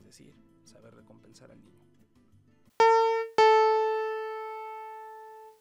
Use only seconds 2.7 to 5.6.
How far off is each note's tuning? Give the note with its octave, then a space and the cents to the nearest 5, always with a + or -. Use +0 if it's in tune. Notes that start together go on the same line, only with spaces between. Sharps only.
A4 +45
A4 -10